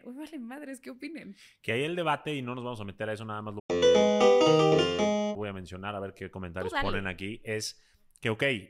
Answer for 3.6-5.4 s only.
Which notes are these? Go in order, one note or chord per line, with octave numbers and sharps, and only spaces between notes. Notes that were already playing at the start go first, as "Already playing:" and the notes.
F2
B4
G#3
B3 G4
D#4
D#3
G4
F2
F4
G#3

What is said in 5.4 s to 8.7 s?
voy a mencionar, a ver qué comentarios ponen aquí, es que, ok,